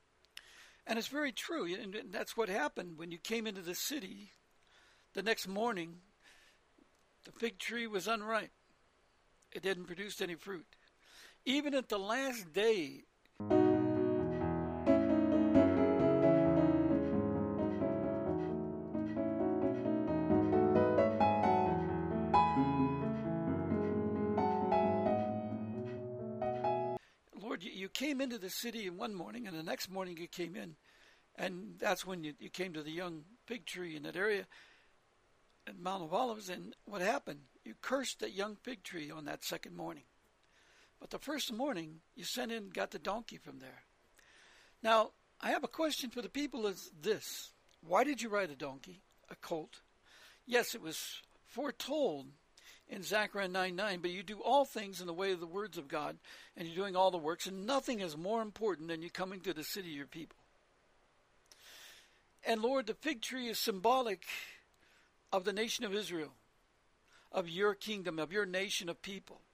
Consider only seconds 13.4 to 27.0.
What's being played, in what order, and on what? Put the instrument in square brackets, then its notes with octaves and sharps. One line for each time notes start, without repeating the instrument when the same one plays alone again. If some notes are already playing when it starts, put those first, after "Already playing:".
Already playing: [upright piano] G#2
B2 D#4 F#4
B2
B2
E2
E2
E3
A2 C#4 E4
A2 D#4
A3 D#4
F#2 C#4 E4
F#2 E4 G#4
C#3 E4 G#4
E3 C#4 E4
E2
D#4
E2
G#3 C#4
G#2
G#2
F#3 D#4
C#3 C#4 E4
C#3 C#4 E4
E2 D#4 F#4
A3
E2
A2 D#4
A2 C#4 E4
A2 D#4 F#4
B2 C#4 E4
A3 D#4
E2 D#4
G#2 D#4 F#4
A3 F#4 A4
G#2 B4 D#5
A3 C#5 E5
G#2 E5 G#5
F#3 F#5 A5
E2
E2
A3
E2 G#5 B5
C#3
C#3
A3
E3
F#2
G#3
A2
G#3
F#3 F#5 A5
F#3
E5 G#5
G#2
A2 D#5 F#5
A2
A2
B2
B2
A3
B2 D#5 F#5
B2 E5 G#5